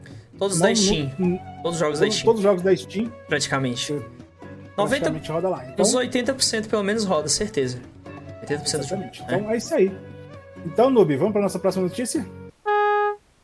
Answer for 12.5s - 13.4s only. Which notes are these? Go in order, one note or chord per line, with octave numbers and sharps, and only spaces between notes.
G#4